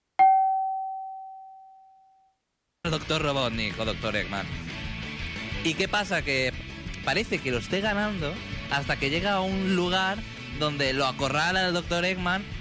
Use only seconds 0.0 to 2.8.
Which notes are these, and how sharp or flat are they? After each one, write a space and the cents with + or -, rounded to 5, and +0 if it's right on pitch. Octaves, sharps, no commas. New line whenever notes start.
G5 -40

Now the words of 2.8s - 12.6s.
el Dr. Robotnik o Dr. Eggman. ¿Y qué pasa? Que parece que lo esté ganando hasta que llega a un lugar donde lo acorrala el Dr. Eggman